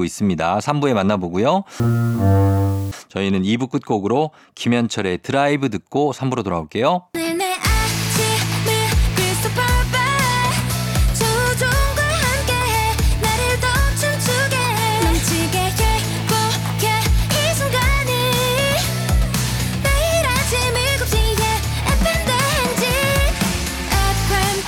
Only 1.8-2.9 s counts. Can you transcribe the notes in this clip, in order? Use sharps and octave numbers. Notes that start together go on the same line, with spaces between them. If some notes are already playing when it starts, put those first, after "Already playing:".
Already playing: A#2
G2